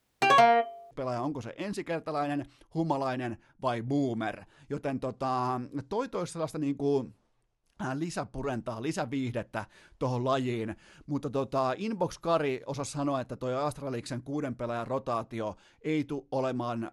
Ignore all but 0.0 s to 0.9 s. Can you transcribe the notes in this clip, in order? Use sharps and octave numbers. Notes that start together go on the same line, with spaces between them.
G4
C#5
A#3